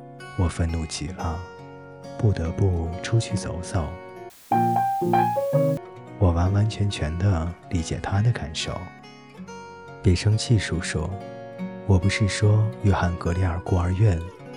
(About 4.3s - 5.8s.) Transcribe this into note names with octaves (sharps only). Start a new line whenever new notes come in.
A#2 F3 G5
G5
A#2 F3
G5
G#5
C#5
C3 D#3 C#5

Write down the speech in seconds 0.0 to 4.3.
我愤怒极了，不得不出去走走。